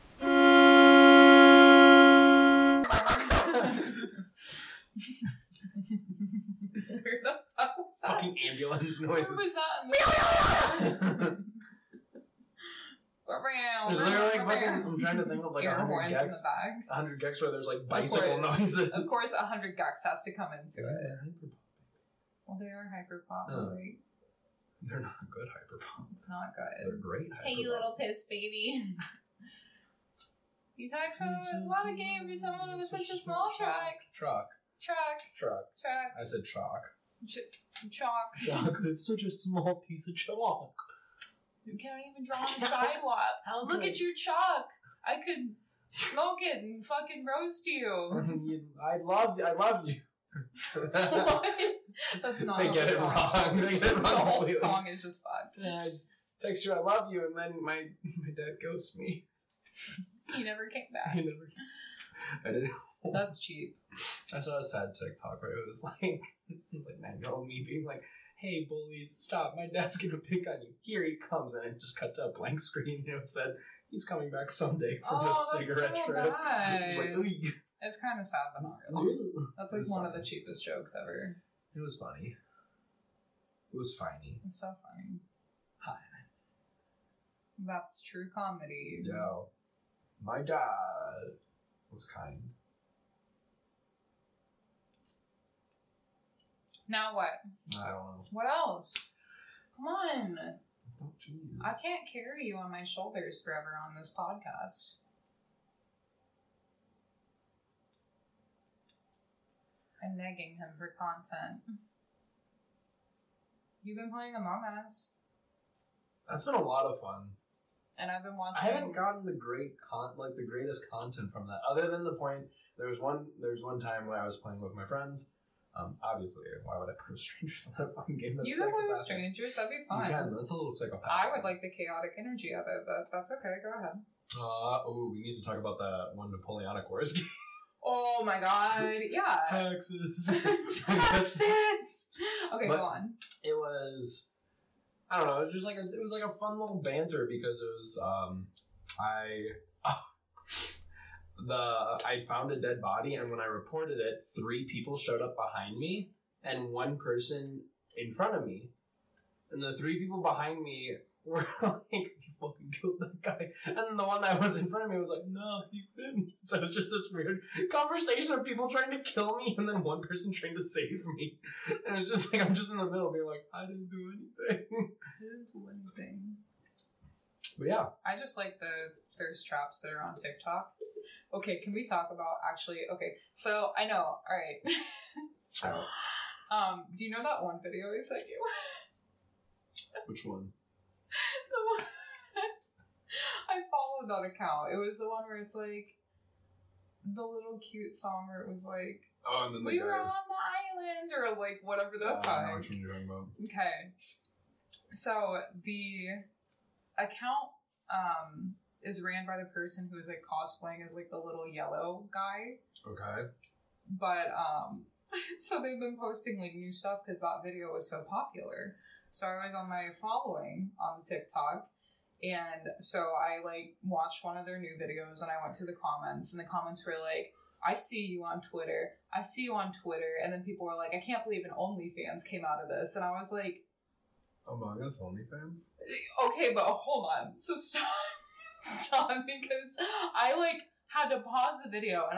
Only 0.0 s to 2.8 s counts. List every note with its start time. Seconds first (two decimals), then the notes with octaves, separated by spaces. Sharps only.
0.24 C#4 F4